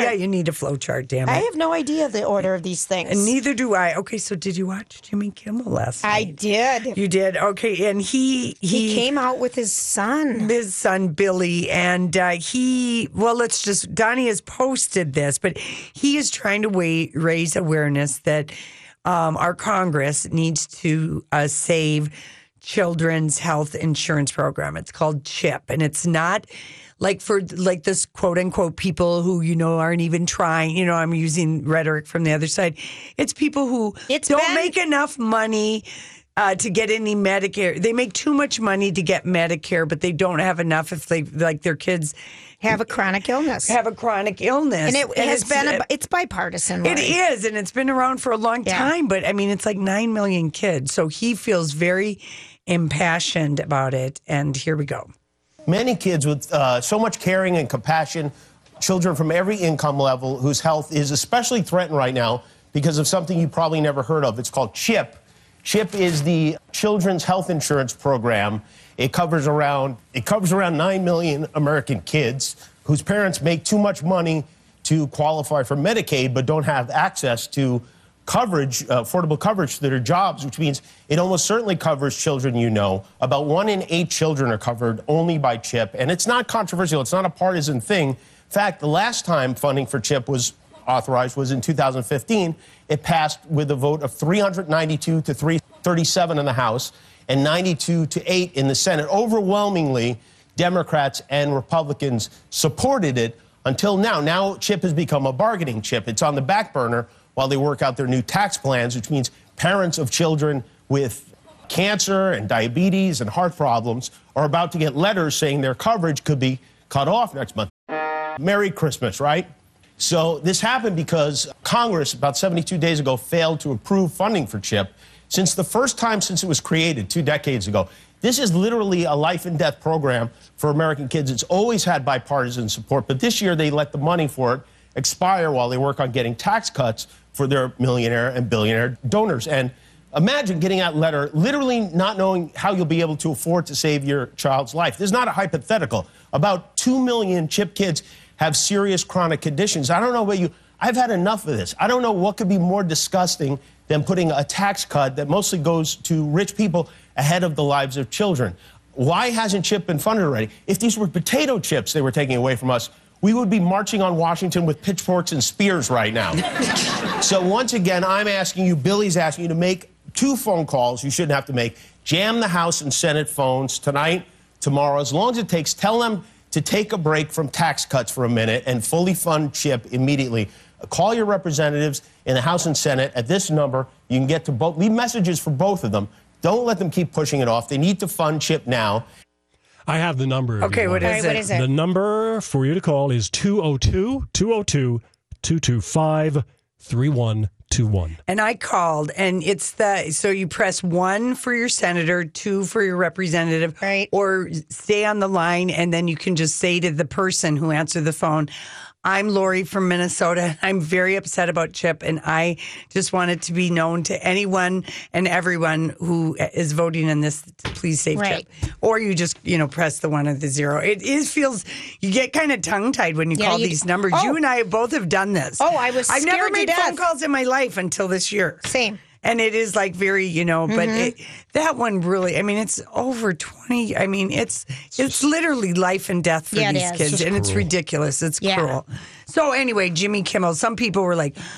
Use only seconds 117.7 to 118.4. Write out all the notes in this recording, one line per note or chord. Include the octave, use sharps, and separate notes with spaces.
D#3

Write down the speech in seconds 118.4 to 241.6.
Merry Christmas, right? So this happened because Congress, about 72 days ago, failed to approve funding for CHIP. Since the first time since it was created two decades ago, this is literally a life and death program for American kids. It's always had bipartisan support, but this year they let the money for it expire while they work on getting tax cuts for their millionaire and billionaire donors. And imagine getting that letter, literally not knowing how you'll be able to afford to save your child's life. This is not a hypothetical. About 2 million CHIP kids have serious chronic conditions. I don't know about you. I've had enough of this. I don't know what could be more disgusting than putting a tax cut that mostly goes to rich people ahead of the lives of children. Why hasn't CHIP been funded already? If these were potato chips they were taking away from us, we would be marching on Washington with pitchforks and spears right now. so once again, I'm asking you, Billy's asking you to make two phone calls you shouldn't have to make. Jam the House and Senate phones tonight, tomorrow, as long as it takes. Tell them to take a break from tax cuts for a minute and fully fund CHIP immediately. Call your representatives in the House and Senate at this number. You can get to both. Leave messages for both of them. Don't let them keep pushing it off. They need to fund Chip now. I have the number. Okay, you what want. is All right, it? what is it? The number for you to call is 202 202 225 3121. And I called, and it's the so you press one for your senator, two for your representative, Right. Or stay on the line, and then you can just say to the person who answered the phone, "I'm Lori from Minnesota. I'm very upset about Chip, and I just want it to be known to anyone and everyone who is voting in this. Please save Right. Chip." Or you just you know press the one or the zero. It is feels you get kind of tongue tied when you Yeah, call you- these numbers. Oh. you and I both have done this. Oh, I was I've never made phone calls in my life until this year. Same. And it is like very, you know, but Mm-hmm. it, that one really, I mean, it's over 20. I mean, it's it's literally life and death for Yeah, these kids. It's and it's ridiculous. It's Yeah. cruel. So, anyway, Jimmy Kimmel, some people were like,